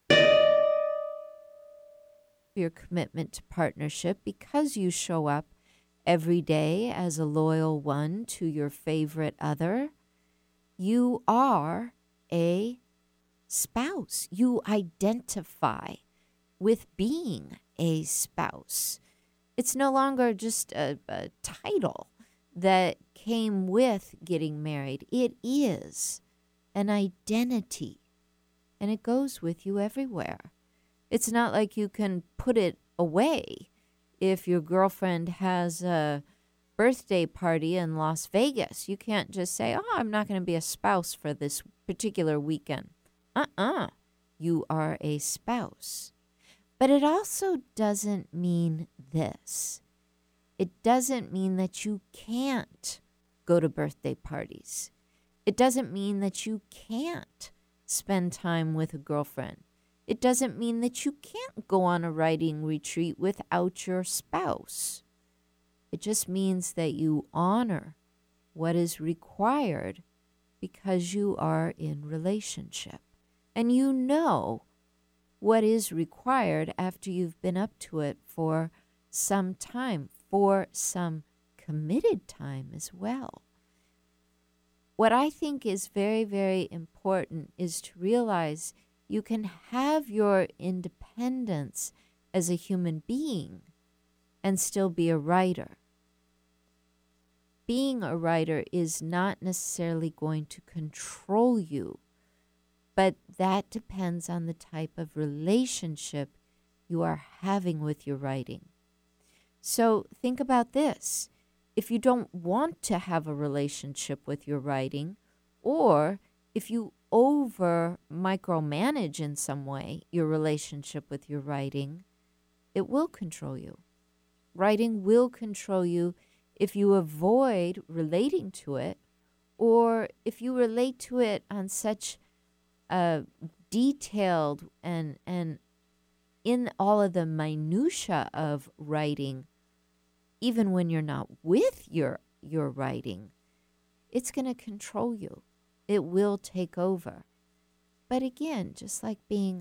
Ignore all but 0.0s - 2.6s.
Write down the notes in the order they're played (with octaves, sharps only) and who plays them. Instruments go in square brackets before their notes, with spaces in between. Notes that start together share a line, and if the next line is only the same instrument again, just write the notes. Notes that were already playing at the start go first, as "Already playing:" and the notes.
[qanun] D5 D#5